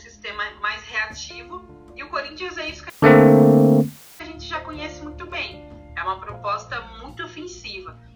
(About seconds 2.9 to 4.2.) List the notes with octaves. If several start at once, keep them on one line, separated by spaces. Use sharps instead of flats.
D3 A3 A#3 C4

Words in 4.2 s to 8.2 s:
a gente já conhece muito bem. É uma proposta muito ofensiva.